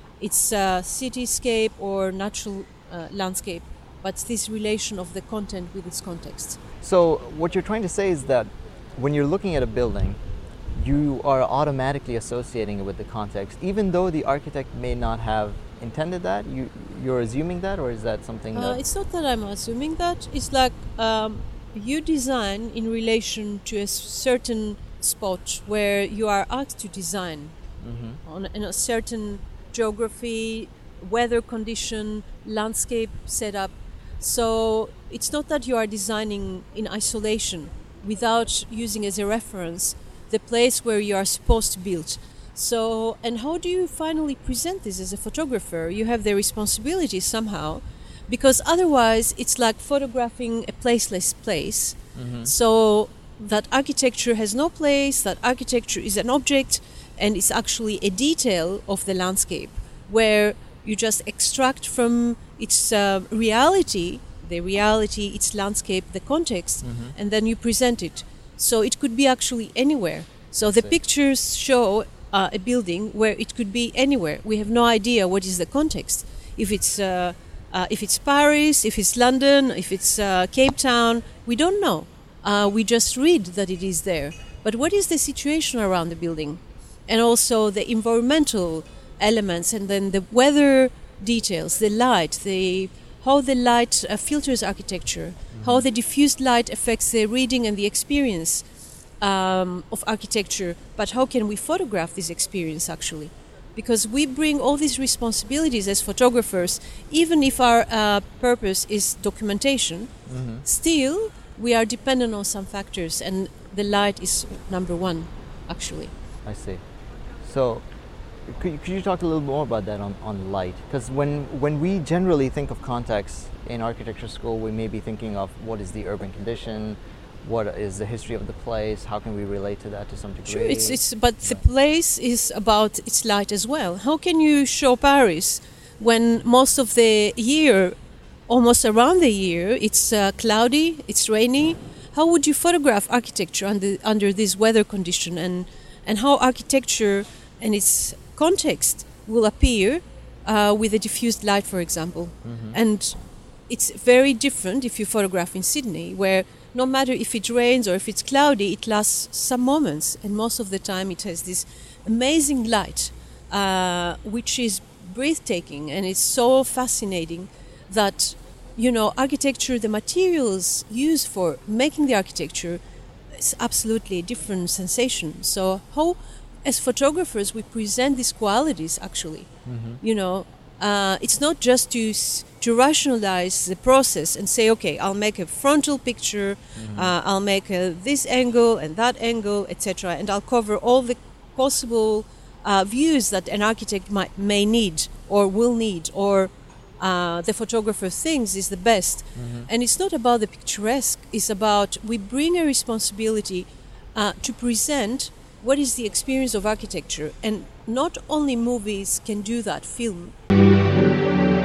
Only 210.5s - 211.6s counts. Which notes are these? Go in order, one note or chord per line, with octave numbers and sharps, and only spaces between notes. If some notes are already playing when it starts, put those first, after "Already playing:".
Already playing: G2 E3 G3 F#4 G4
E2 D3 F#3 G4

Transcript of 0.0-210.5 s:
it's a cityscape or natural uh, landscape, but this relation of the content with its context. So what you're trying to say is that when you're looking at a building, you are automatically associating it with the context, even though the architect may not have intended that. You you're assuming that, or is that something Uh, it's not that I'm assuming that. It's like um, you design in relation to a certain spot where you are asked to design Mhm. on in a certain geography, weather condition, landscape setup. So it's not that you are designing in isolation without using as a reference the place where you are supposed to build. So, and how do you finally present this as a photographer? You have the responsibility somehow, because otherwise it's like photographing a placeless place. Mhm. So that architecture has no place, that architecture is an object, and it's actually a detail of the landscape where you just extract from its uh, reality, the reality, its landscape, the context, Mhm. and then you present it. So it could be actually anywhere. So the pictures show uh, a building where it could be anywhere. We have no idea what is the context. If it's uh, uh, if it's Paris, if it's London, if it's uh, Cape Town, we don't know. Uh, we just read that it is there. But what is the situation around the building? And also the environmental elements, and then the weather details, the light, the how the light uh, filters architecture, how the diffused light affects the reading and the experience um, of architecture. But how can we photograph this experience actually? Because we bring all these responsibilities as photographers, even if our uh, purpose is documentation, Mhm. still we are dependent on some factors, and the light is number one, actually. I see. So, could, you- could you talk a little more about that on, on light? Because when, when we generally think of context in architecture school, we may be thinking of what is the urban condition, what is the history of the place, how can we relate to that to some degree? Sure, it's, it's but the place is about its light as well. How can you show Paris when most of the year, almost around the year, it's uh, cloudy, it's rainy? How would you photograph architecture under under this weather condition, and and how architecture and its context will appear uh, with a diffused light, for example? Mhm. And it's very different if you photograph in Sydney, where no matter if it rains or if it's cloudy, it lasts some moments, and most of the time it has this amazing light, uh, which is breathtaking and it's so fascinating that you know architecture, the materials used for making the architecture, is absolutely a different sensation. So how, as photographers, we present these qualities actually. Mhm. you know uh, it's not just to to rationalize the process and say okay i'll make a frontal picture uh, i'll make a, this angle and that angle etc and i'll cover all the possible uh, views that an architect might may need or will need or uh, the photographer thinks is the best. And it's not about the picturesque it's about we bring a responsibility uh, to present what is the experience of architecture and not only movies can do that film